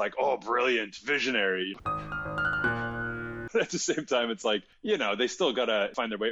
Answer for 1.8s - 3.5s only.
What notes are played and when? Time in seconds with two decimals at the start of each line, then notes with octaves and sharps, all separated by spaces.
1.85 G#1 D#6
2.12 F6
2.25 G#1
2.38 F6
2.45 F#6
2.53 F6
2.64 A#2 F#6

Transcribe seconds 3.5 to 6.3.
But at the same time, it's like, you know, they still got to find their way.